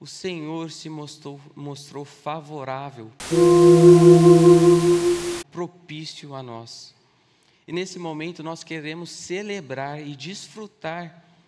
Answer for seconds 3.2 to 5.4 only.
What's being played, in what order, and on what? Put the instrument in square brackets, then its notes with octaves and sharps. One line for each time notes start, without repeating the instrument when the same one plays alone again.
[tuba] E3 [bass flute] F4